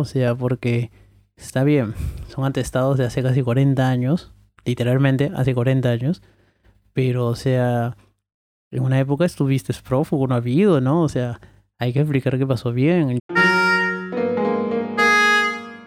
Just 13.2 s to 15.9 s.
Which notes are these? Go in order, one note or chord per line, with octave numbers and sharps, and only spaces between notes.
F3
F#3 A#4
B3
A#3
G#3
A#3
A#3
A#3 G#4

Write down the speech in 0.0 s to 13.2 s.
O sea, porque está bien, son atestados de hace casi 40 años, literalmente hace 40 años, pero o sea, en una época estuviste prófugo, no ha habido, ¿no? O sea, hay que explicar qué pasó bien.